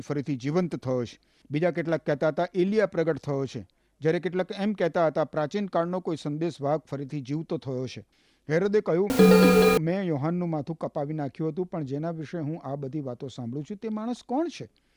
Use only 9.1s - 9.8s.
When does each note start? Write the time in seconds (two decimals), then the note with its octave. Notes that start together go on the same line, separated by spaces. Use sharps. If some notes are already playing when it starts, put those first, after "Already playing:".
Already playing: C4 B4
9.19 F#3 A4
9.31 B4
9.43 C4 A4
9.62 A4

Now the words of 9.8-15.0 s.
મેં યોહાનનું માથું કપાવી નાખ્યું હતું, પણ જેના વિશે હું આ બધી વાતો સાંભળું છું તે માણસ કોણ છે?